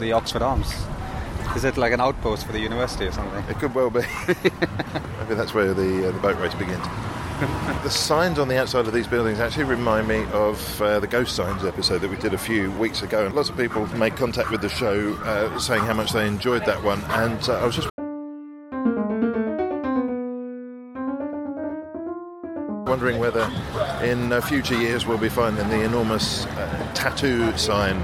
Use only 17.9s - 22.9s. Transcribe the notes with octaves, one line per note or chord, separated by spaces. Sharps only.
D4
C4
A#3
G#3
A3
A#3
A3
D#4
F#4
D4
C4
B3
B3
C4
C#4
D4
D4
C#4
D#4
D4
D#4
D#4
E4
F4
E4
D4
G#3